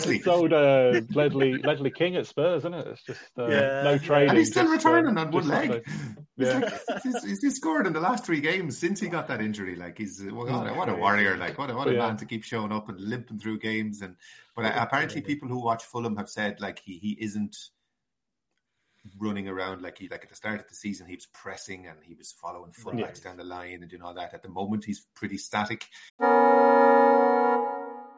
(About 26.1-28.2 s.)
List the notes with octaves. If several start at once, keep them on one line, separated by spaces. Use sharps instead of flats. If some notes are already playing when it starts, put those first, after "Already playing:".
B3 C#4 A#4